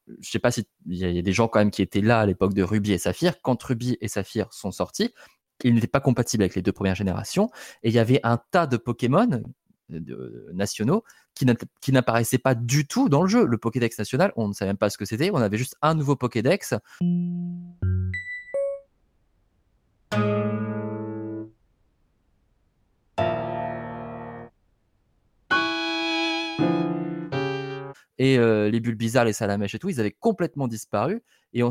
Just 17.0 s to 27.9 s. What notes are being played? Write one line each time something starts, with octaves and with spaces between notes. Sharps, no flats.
F3
F#2
B6
C#5
A2 G#3
D#1 A#1 A#3 E4 E5 F5 A5
E4 G#5 C#6 F#6
D3 E3 F3
C#3 G4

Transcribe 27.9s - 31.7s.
et euh, les bulles bizarres, les salamèches et tout, ils avaient complètement disparu et on